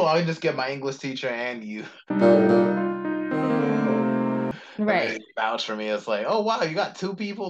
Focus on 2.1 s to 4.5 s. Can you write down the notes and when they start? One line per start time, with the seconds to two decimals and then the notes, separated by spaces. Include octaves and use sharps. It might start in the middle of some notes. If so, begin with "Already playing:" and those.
Already playing: C3 G3 D4 D#4
2.21 A#2 D#4
2.35 A2
2.49 A#2
2.77 F4
3.05 D#4
3.31 D#3 C4
3.43 C4
3.50 A#3
3.60 D3
3.69 A3
3.87 C3